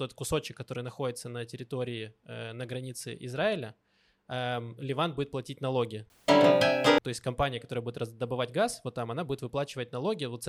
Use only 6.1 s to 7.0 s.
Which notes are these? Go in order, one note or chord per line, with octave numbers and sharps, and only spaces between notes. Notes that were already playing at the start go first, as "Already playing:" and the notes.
D3 F#3 G3 C#4 E4
C3 F3
C3 E5 G5 G#5
C4 D4 G#4 A#4 B4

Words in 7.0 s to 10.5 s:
То есть компания, которая будет добывать газ, вот там, она будет выплачивать налоги вот с